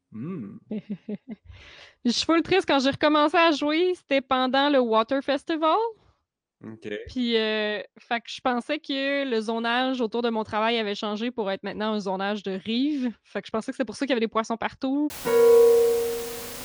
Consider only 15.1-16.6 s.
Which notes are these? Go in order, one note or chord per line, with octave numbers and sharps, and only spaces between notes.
B3 A#4 C#5